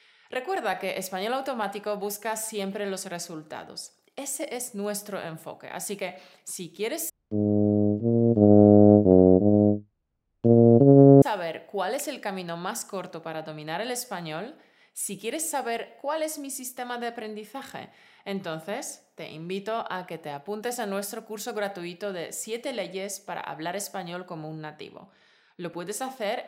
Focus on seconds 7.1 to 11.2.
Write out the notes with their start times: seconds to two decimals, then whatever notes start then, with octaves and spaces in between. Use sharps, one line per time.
7.32 G#2
8.01 A#2
8.36 G#2
9.05 F#2
9.40 G#2
10.45 A#2
10.80 C#3